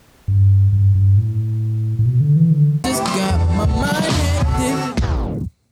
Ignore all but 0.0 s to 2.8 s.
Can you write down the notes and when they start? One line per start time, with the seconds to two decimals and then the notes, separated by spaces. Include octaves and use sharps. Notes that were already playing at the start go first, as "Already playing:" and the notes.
0.28 G2
0.73 G2
0.95 G2
1.17 A2
1.99 A2
2.06 B2
2.20 D3
2.36 E3
2.50 D3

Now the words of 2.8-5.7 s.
just got my mind active.